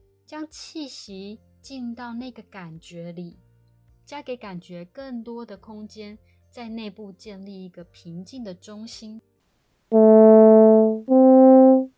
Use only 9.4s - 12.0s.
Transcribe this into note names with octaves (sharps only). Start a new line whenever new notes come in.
A3
C4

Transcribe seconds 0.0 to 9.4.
将气息。进到那个感觉里，加给感觉更多的空间，在内部建立一个平静的中心，